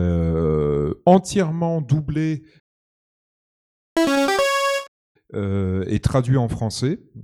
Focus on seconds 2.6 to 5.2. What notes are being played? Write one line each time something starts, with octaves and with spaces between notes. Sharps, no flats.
E4
C#4
C#4
G4
C#5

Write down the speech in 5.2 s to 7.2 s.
et traduit en français.